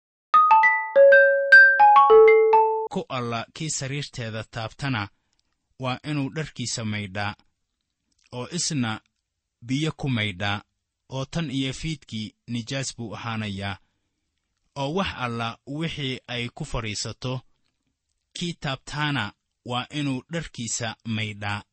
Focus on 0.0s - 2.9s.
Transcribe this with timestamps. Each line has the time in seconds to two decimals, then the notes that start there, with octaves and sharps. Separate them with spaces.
0.34 D#6
0.51 A5
0.63 B6
0.96 C#5
1.12 G6
1.52 G6
1.80 G#5
1.96 C#6
2.10 A4
2.28 C7
2.53 A5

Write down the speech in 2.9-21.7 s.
ku alla kii sariirteeda taabtana waa inuu dharkiisa maydhaa oo isna biyo ku maydhaa oo tan iyo fiidkii nijaas buu ahaanayaa oo wax alla wixii ay ku fadhiisato kii taabtaana waa inuu dharkiisa maydhaa